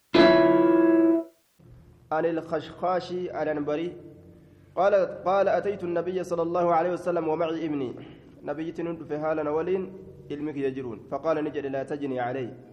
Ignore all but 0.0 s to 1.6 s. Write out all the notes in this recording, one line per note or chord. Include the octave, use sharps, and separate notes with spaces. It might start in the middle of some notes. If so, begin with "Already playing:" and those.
E4 F4 B4 C#5 E5